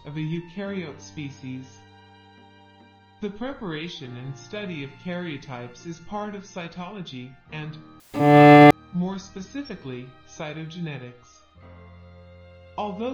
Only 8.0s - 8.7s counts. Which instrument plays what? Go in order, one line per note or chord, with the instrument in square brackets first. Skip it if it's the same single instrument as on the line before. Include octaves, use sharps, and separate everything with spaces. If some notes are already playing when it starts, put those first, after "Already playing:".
[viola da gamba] D3